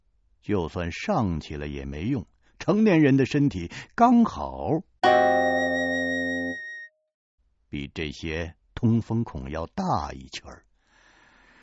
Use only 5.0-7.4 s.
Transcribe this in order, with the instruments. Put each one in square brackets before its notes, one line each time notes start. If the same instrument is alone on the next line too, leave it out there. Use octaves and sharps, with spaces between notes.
[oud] F2 C4 [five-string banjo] F#4 G4 [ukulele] D#5 F#5 G5 [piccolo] A#6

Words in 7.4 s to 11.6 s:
比这些通风孔要大一圈儿。